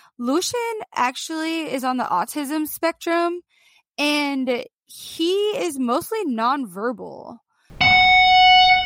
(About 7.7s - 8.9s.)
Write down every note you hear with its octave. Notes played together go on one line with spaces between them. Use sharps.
F#5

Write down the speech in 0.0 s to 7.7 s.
Lucian actually is on the autism spectrum and he is mostly nonverbal.